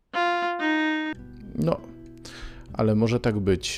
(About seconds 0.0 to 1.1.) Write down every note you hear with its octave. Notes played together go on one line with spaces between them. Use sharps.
F4
D#4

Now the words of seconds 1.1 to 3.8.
No, ale może tak być,